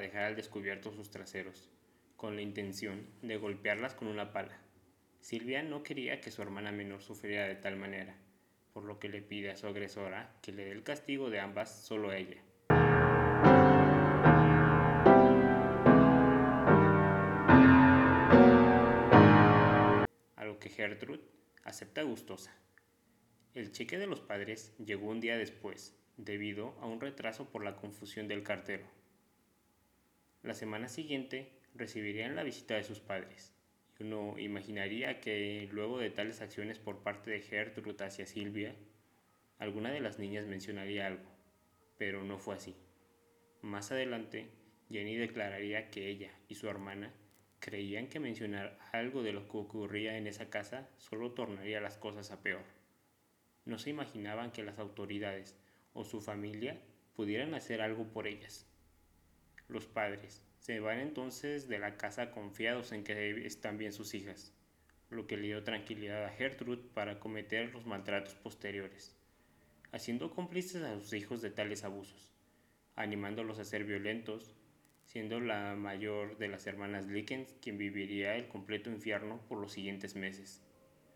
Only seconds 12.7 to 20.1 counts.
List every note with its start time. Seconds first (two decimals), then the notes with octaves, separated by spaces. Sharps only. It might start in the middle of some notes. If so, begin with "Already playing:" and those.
Already playing: E1 D#2 D#3
13.42 G1 F#2 D3 G3 C4
14.24 E1 D#2 D#3
15.06 B2 G3 C4 E4 G4
15.86 D2 C3 E3 G#3
16.67 G2 D#3 G3
17.48 F#1 F2 C3
18.30 E2 B2 F#3 A#3
19.12 A#1 G#2 D#3 G#3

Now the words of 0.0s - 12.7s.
dejar al descubierto sus traseros con la intención de golpearlas con una pala. Silvia no quería que su hermana menor sufriera de tal manera, por lo que le pide a su agresora que le dé el castigo de ambas solo a ella,